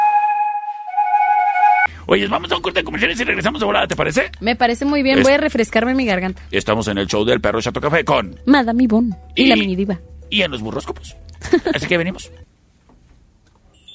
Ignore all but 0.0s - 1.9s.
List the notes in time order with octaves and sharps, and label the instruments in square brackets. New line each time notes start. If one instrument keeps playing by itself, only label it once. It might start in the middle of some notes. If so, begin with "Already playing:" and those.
Already playing: [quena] G#5
F#5
G#5
F#5
G#5
F#5
G#5
F#5
G#5
F#5
G#5
F#5